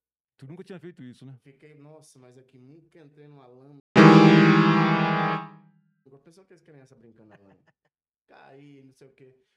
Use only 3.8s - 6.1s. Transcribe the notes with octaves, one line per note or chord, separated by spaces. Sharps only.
D#3 E3 G3 G#3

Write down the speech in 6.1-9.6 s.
Igual pensou que as crianças brincando na lama. Caí, não sei o quê.